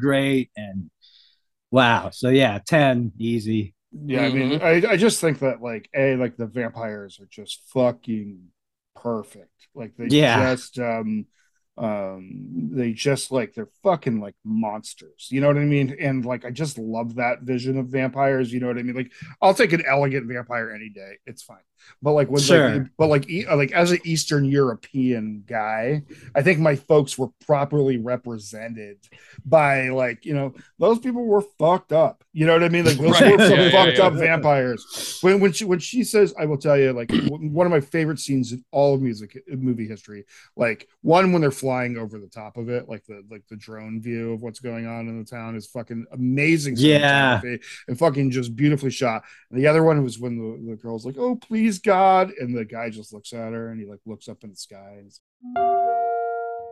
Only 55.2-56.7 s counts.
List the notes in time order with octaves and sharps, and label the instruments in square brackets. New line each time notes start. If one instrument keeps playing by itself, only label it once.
[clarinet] B3
[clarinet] G4 [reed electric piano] F5
[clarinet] A#4